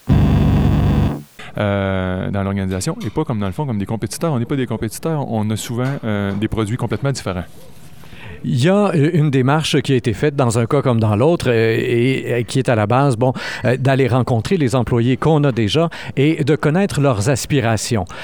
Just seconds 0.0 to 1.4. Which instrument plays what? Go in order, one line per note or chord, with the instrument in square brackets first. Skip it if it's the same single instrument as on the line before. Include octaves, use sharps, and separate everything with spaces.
[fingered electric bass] G#1 D2 G2 C3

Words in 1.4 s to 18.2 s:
euh, dans l'organisation et pas comme, dans le fond, comme des compétiteurs. On n'est pas des compétiteurs, on a souvent euh, des produits complètement différents. Il y a euh, une démarche qui a été faite dans un cas comme dans l'autre euh, et, qui est à la base, bon, euh, d'aller rencontrer les employés qu'on a déjà et de connaître leurs aspirations.